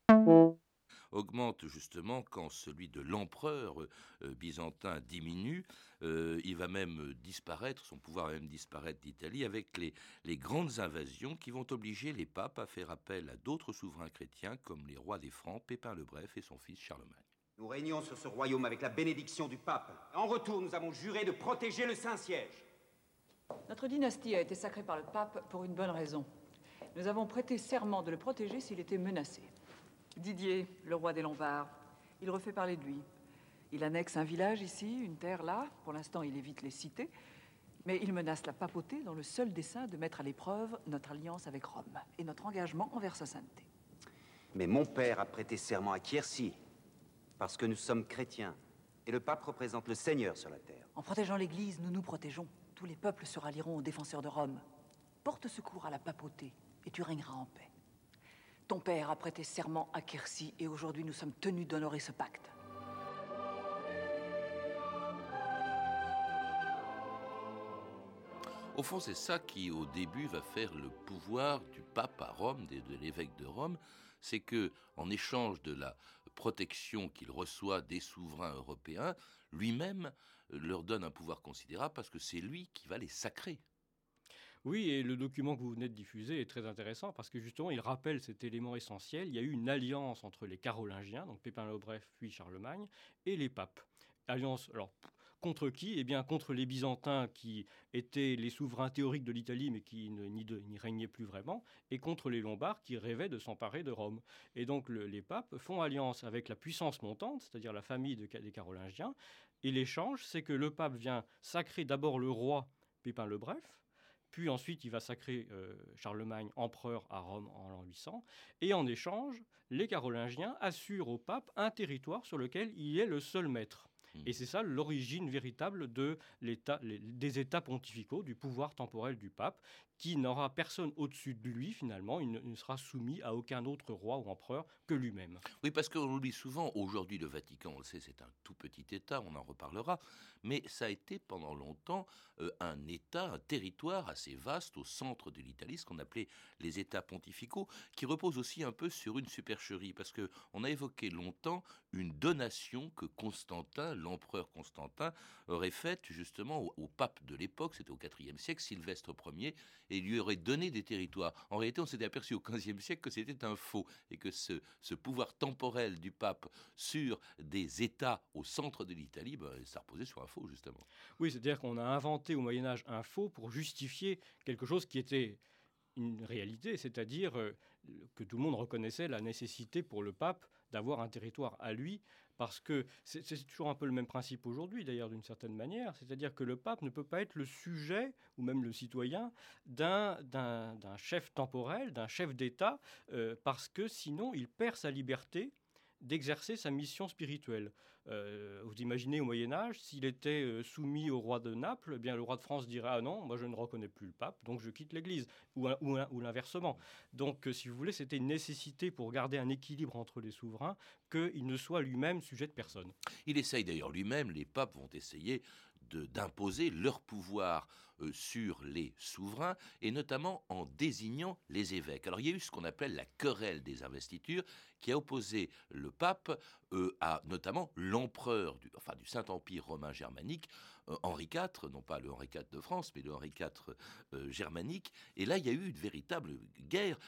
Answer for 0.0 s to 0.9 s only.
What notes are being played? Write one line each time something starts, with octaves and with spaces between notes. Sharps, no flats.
A3
E3